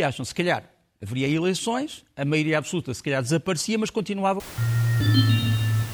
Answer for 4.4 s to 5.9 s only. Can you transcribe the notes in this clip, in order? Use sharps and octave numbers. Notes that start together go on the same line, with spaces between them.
A#2
A2 D4
C4
A#3
A2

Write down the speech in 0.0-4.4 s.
acham, se calhar, haveria eleições, a maioria absoluta se calhar desaparecia, mas continuava